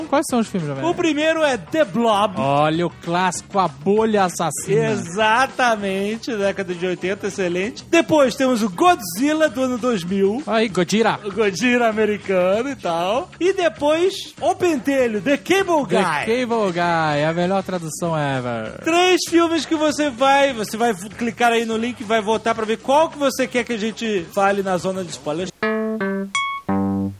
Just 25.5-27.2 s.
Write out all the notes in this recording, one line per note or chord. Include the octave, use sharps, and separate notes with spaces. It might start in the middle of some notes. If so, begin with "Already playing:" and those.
A3
G3
C#6
G2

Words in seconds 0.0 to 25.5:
Quais são os filmes, Jovem O primeiro é The Blob. Olha o clássico A Bolha Assassina. Exatamente, década de 80, excelente. Depois temos o Godzilla do ano 2000. Aí, Godira. O Godzilla americano e tal. E depois, O Pentelho, The Cable The Guy. Cable Guy, a melhor tradução ever. Três filmes que você vai, você vai clicar aí no link e vai votar pra ver qual que você quer que a gente fale na zona de spoilers.